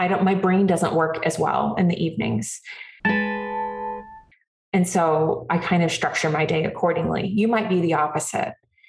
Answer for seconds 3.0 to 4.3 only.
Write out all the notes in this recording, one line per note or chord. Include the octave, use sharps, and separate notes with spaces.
G#3 B4 A5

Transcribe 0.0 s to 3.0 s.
I don't, my brain doesn't work as well in the evenings.